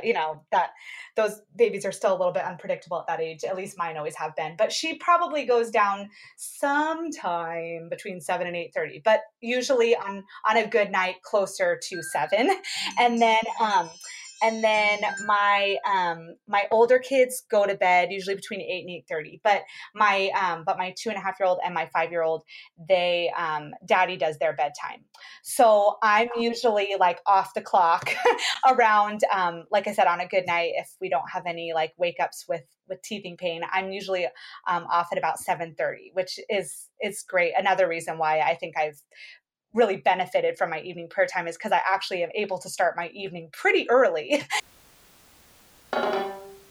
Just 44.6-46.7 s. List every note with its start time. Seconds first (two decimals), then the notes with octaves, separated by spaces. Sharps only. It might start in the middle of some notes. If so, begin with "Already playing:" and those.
45.93 C#4
46.03 G#3
46.13 G3